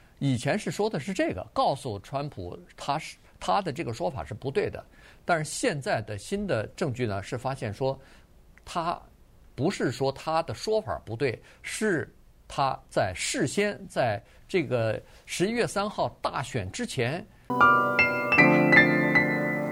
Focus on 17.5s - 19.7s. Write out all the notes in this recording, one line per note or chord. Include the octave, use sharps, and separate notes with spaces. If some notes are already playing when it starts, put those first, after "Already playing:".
Already playing: C3 G3 B3 B5
D6 F6
C7 E7
E7
D3 F3 A3 C4 B6 D7
B6
A6 C7
B6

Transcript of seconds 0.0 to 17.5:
以前是说的是这个，告诉川普他是他的这个说法是不对的。但是现在的新的证据呢，是发现说他不是说他的说法不对，是他在事先在这个十一月三号大选之前，